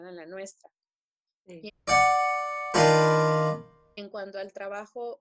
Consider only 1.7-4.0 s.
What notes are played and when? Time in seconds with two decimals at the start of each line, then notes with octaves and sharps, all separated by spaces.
1.88 D5 F#5
2.74 D#3 D4 F4 B4